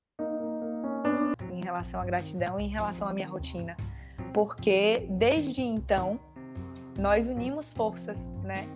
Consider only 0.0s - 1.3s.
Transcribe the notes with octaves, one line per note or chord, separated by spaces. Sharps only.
A#3 D#4
A#3
A#3
C#4
B3 D4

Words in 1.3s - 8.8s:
em relação à gratidão e em relação à minha rotina? Porque desde então nós unimos forças, né?